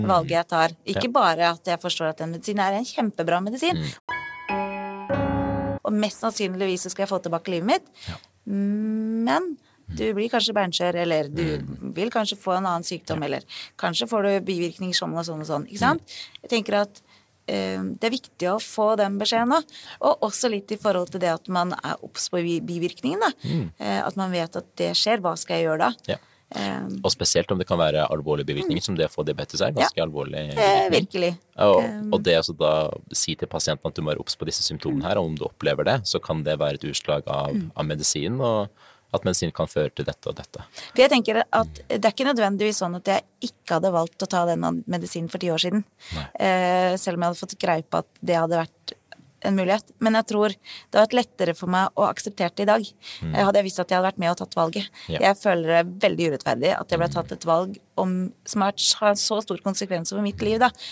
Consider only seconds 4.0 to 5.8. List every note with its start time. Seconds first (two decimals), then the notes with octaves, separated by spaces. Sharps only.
4.09 B5 G#6 C#7
4.49 G3 G#5 D#7
5.10 D1 G#1 C#4 C#5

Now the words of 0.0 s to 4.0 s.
valget jeg tar. Ikke bare at jeg forstår at en medisin er en kjempebra medisin, mm.